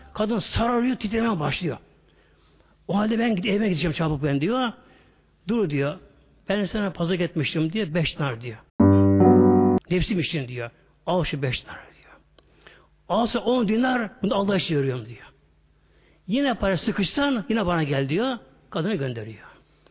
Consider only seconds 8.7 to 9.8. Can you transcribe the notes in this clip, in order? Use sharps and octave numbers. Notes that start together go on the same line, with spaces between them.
G2
F#3 B3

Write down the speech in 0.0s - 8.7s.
Kadın sararıyor, titremeye başlıyor. O halde ben evime gideceğim çabuk ben diyor. Dur diyor. Ben sana pazar etmiştim diye beş dinar diyor.